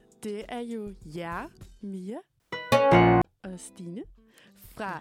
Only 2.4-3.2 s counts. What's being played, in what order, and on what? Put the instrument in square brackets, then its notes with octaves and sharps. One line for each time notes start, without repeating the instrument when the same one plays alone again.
[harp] B4
[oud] C#4
[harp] A#1 F4 F#5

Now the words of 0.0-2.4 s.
det er jo jer, Mia